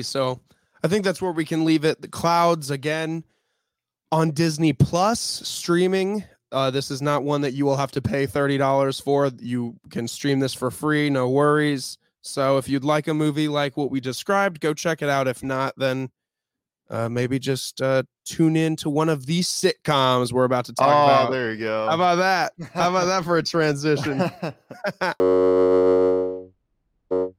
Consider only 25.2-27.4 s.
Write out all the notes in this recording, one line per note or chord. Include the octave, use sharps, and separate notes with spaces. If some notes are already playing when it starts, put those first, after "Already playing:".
Already playing: F#2
F#2